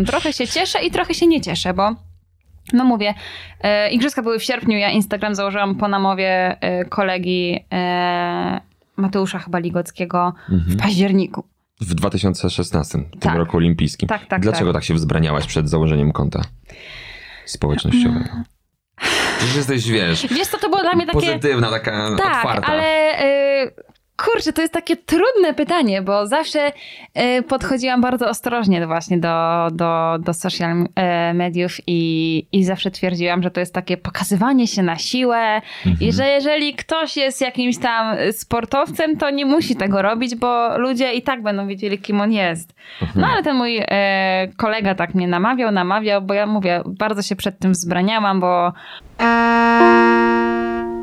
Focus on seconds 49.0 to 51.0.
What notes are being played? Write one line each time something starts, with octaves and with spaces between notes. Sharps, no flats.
A#3
F4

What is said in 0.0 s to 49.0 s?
trochę się cieszę i trochę się nie cieszę, bo no mówię, e, igrzyska były w sierpniu, ja Instagram założyłam po namowie e, kolegi e, Mateusza chyba Ligockiego w październiku. W 2016, tym Tak. roku olimpijskim. Tak, tak, Dlaczego tak. się wzbraniałaś przed założeniem konta społecznościowego? Przecież jesteś, wiesz, Wiesz co, to było dla mnie takie... pozytywna, taka Tak, otwarta. ale e, kurczę, to jest takie trudne pytanie, bo zawsze e, podchodziłam bardzo ostrożnie właśnie do, do, do social e, mediów i, i zawsze twierdziłam, że to jest takie pokazywanie się na siłę i że jeżeli ktoś jest jakimś tam sportowcem, to nie musi tego robić, bo ludzie i tak będą wiedzieli, kim on jest. No ale ten mój e, kolega tak mnie namawiał, namawiał, bo ja mówię, bardzo się przed tym wzbraniałam, bo